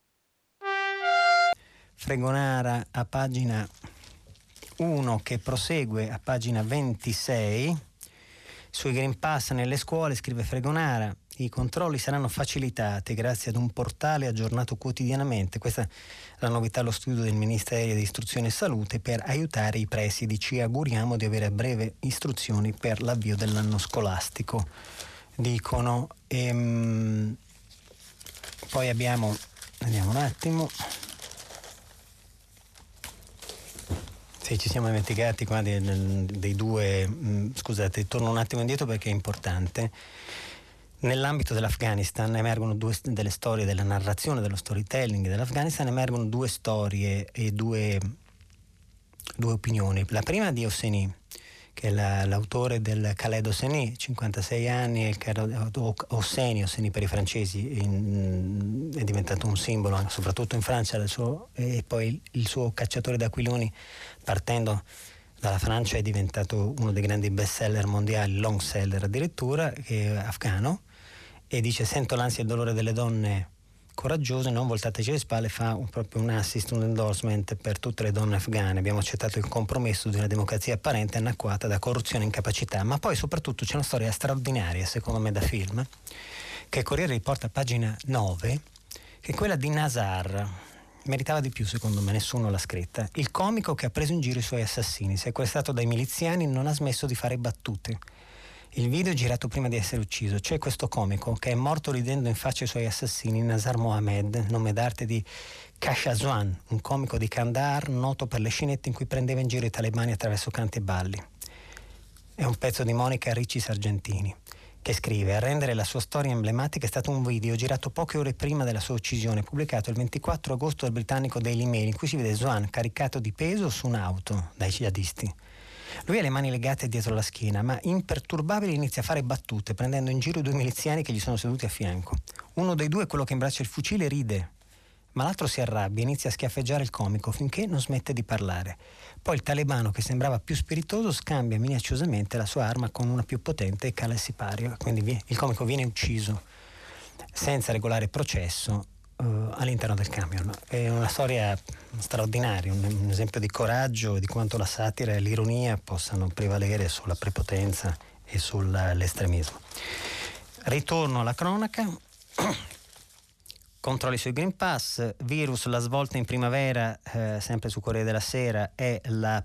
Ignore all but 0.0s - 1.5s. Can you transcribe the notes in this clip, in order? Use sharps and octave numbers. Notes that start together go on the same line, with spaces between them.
G4
F5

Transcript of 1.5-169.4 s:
Fregonara a pagina 1 che prosegue a pagina 26. Sui Green Pass nelle scuole, scrive Fregonara, i controlli saranno facilitati grazie ad un portale aggiornato quotidianamente. Questa è la novità allo studio del Ministero di Istruzione e Salute per aiutare i presidi. Ci auguriamo di avere a breve istruzioni per l'avvio dell'anno scolastico dicono. E, ehm, poi abbiamo, vediamo un attimo. Sì, ci siamo dimenticati qua dei, dei due, mm, scusate, torno un attimo indietro perché è importante. Nell'ambito dell'Afghanistan emergono due delle storie della narrazione, dello storytelling dell'Afghanistan, emergono due storie e due, due opinioni. La prima di Osseni, che è la, l'autore del Khaled Hosseini, 56 anni, il Hosseini, Hosseini per i francesi, in, è diventato un simbolo soprattutto in Francia suo, e poi il suo cacciatore d'aquiloni partendo dalla Francia è diventato uno dei grandi best seller mondiali, long seller addirittura, che è afgano e dice sento l'ansia e il dolore delle donne coraggioso non voltateci le spalle fa un, proprio un assist, un endorsement per tutte le donne afghane. Abbiamo accettato il compromesso di una democrazia apparente annacquata da corruzione e incapacità, ma poi soprattutto c'è una storia straordinaria, secondo me, da film, che Corriere riporta a pagina 9, che è quella di Nazar. Meritava di più, secondo me, nessuno l'ha scritta. Il comico che ha preso in giro i suoi assassini, sequestrato dai miliziani, non ha smesso di fare battute il video è girato prima di essere ucciso. C'è questo comico che è morto ridendo in faccia ai suoi assassini, Nazar Mohamed, nome d'arte di Kashazwan, un comico di Kandahar noto per le scenette in cui prendeva in giro i talebani attraverso canti e balli. È un pezzo di Monica Ricci Sargentini che scrive a rendere la sua storia emblematica è stato un video girato poche ore prima della sua uccisione, pubblicato il 24 agosto dal britannico Daily Mail, in cui si vede Zwan caricato di peso su un'auto dai jihadisti. Lui ha le mani legate dietro la schiena, ma imperturbabile inizia a fare battute, prendendo in giro due miliziani che gli sono seduti a fianco. Uno dei due, quello che imbraccia il fucile, ride, ma l'altro si arrabbia e inizia a schiaffeggiare il comico finché non smette di parlare. Poi il talebano, che sembrava più spiritoso, scambia minacciosamente la sua arma con una più potente e cala il sipario. Quindi il comico viene ucciso senza regolare processo uh, all'interno del camion. È una storia straordinaria, un, un, esempio di coraggio e di quanto la satira e l'ironia possano prevalere sulla prepotenza e sull'estremismo. Ritorno alla cronaca. Controlli sui Green Pass, virus, la svolta in primavera, eh, sempre su Corriere della Sera, è la